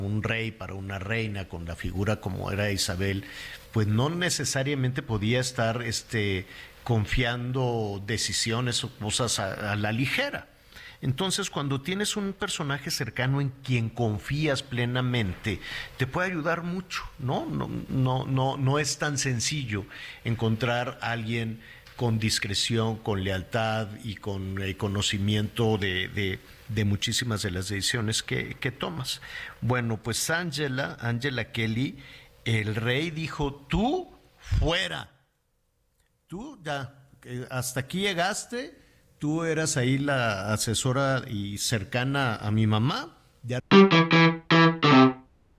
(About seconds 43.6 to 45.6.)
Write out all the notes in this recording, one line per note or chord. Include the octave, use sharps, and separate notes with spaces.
G3
E3
E3
E3
D3
C3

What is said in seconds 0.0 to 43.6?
un rey, para una reina con la figura como era Isabel, pues no necesariamente podía estar este, confiando decisiones o cosas a- a la ligera. Entonces, cuando tienes un personaje cercano en quien confías plenamente, te puede ayudar mucho, ¿no? No, no, no, no es tan sencillo encontrar a alguien con discreción, con lealtad y con eh, conocimiento de, de- de muchísimas de las decisiones que, que tomas. Bueno, pues Angela, Angela Kelly, el rey dijo, tú fuera tú ya eh, hasta aquí llegaste, tú eras ahí la asesora y cercana a mi mamá, ya